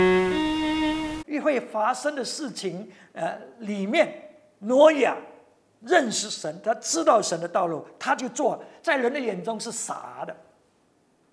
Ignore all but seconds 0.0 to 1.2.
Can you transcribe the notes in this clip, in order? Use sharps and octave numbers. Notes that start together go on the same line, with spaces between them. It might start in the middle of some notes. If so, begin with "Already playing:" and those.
Already playing: F#3
D#4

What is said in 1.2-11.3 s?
会发生的事情呃里面，挪亚。认识神，他知道神的道路，他就做，在人的眼中是傻的。